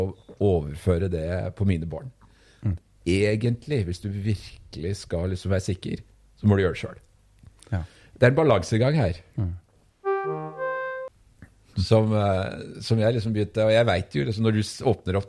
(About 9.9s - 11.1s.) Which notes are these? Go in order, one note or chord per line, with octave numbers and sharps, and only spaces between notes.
G4
D#3
C5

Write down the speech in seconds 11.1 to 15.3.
Som, eh, som jeg liksom begynte Og jeg vet jo, liksom, når du åpner opp